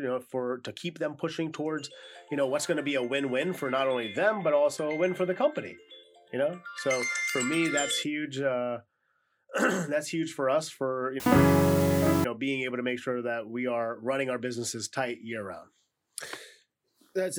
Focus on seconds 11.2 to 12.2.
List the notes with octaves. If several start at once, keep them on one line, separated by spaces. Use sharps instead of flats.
B3
F#2 C#3 E3 C#4
D#4
E4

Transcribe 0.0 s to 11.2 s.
know for to keep them pushing towards you know what's going to be a win-win for not only them but also a win for the company. You know, so for me that's huge. Uh, that's huge for us for you